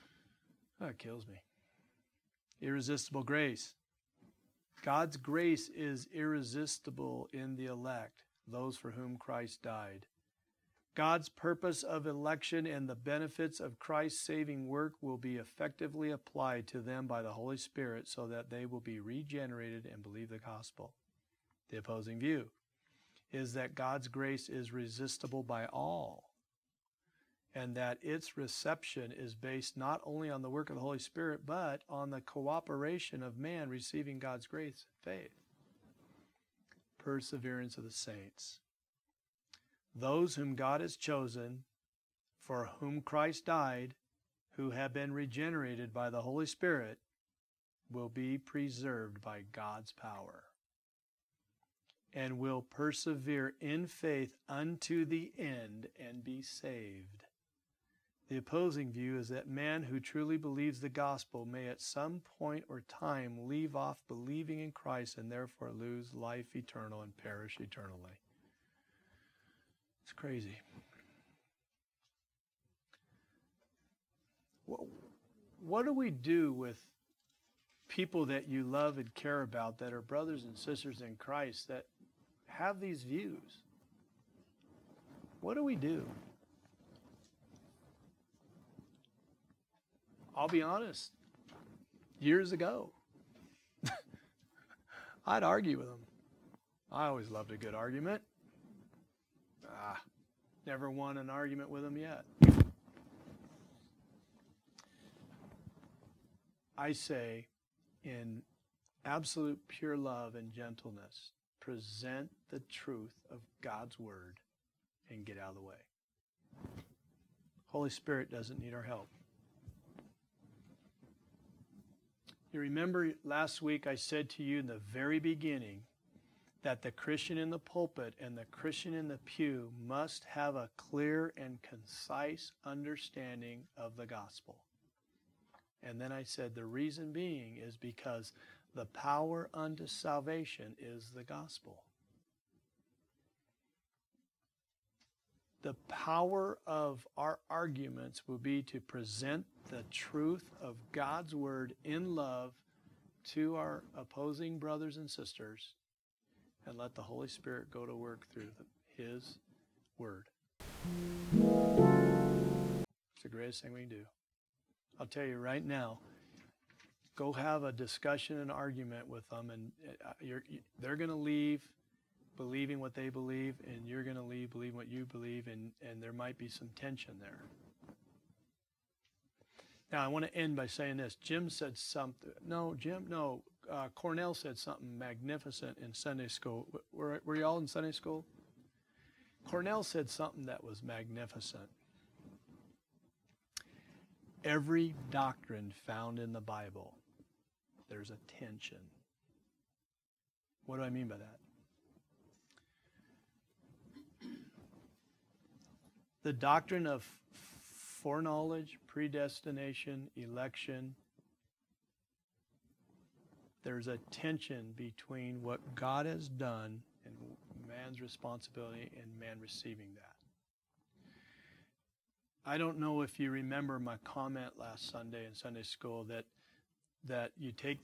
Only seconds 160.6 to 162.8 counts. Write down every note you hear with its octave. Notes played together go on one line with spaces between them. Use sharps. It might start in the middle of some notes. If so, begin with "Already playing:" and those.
F3
E3 G#3 A#3
C#3 F#3 F4 F#4 A4